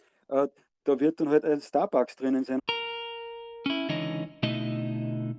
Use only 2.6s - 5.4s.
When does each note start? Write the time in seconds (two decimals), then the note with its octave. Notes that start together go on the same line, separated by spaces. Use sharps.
2.69 A#4
3.66 C#4 E4
3.89 C#2 D3 E3 C#4 D#4 D#5
4.43 B2 D3 A3 D#4 E4 D#5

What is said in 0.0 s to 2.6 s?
Äh, da wird dann halt ein Starbucks drinnen sein